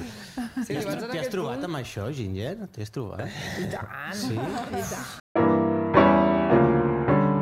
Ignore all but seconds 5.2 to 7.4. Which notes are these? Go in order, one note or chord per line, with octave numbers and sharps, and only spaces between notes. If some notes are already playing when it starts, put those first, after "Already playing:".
G2 E3 A#3 E4
E2 E3 G3 C#4 E4
D2 C#3 F3 A#3
D3 G3 C#4